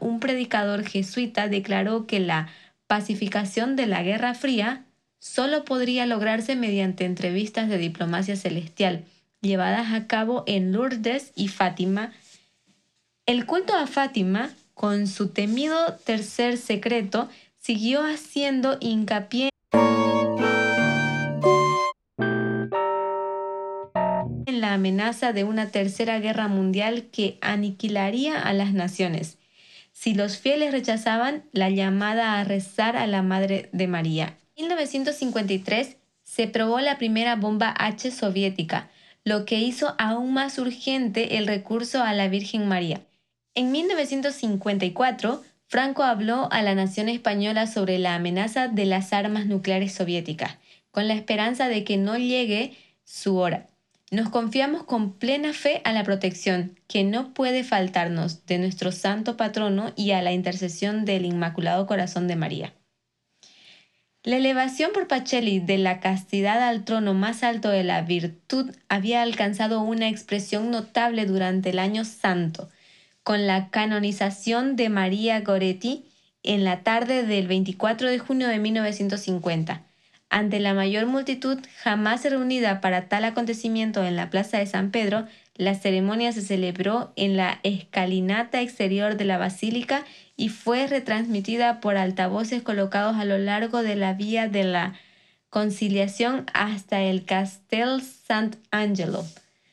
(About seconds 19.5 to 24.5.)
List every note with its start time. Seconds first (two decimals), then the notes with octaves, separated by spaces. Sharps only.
19.74 A2 A#3 C#5 D5 A#5
20.39 B3 A4 A#4 G5
20.78 D2 A#3
21.44 F#4 D5 C6
22.19 B2 A3 E4 G4 G6
22.72 G4 D5 A#5 E6
23.95 B1 F#3 D#5 E5 A5 A#5
24.22 D#2 B2